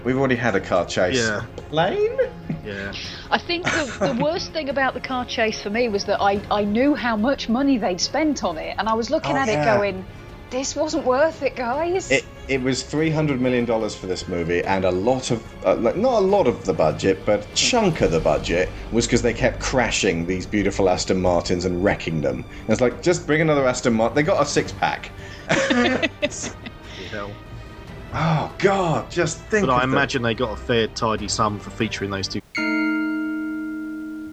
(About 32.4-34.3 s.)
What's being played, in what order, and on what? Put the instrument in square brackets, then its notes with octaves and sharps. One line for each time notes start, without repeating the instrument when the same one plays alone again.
[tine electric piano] A3 D#4 F6 C7 C#7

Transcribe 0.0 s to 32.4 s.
"We've already had a car chase." Yeah. Plane? Yeah. I think the, the worst thing about the car chase for me was that I, I knew how much money they'd spent on it, and I was looking Oh, at yeah. it going, this wasn't worth it, guys. It, it was three hundred million dollars for this movie, and a lot of uh, like, not a lot of the budget, but chunk of the budget was because they kept crashing these beautiful Aston Martins and wrecking them. And it's like just bring another Aston Martin. They got a six pack. Oh God, just think. But I of the- imagine they got a fair tidy sum for featuring those two